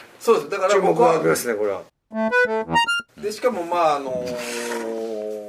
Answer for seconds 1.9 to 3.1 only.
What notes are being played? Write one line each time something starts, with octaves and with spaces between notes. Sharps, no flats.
A3
B4
A3
E2
A#5
F6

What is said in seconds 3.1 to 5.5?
でしかもまああのー